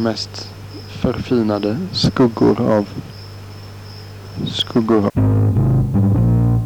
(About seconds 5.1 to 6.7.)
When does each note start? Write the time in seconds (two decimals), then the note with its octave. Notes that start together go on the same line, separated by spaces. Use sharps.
5.17 G#2 B3 C4
5.55 G#1 C3
5.94 G#2 G3
6.15 A#1 A#2 D4